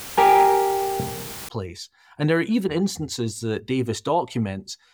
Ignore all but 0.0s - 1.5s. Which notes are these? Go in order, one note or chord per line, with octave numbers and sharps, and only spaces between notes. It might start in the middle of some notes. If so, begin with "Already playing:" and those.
G4 A#4 G#5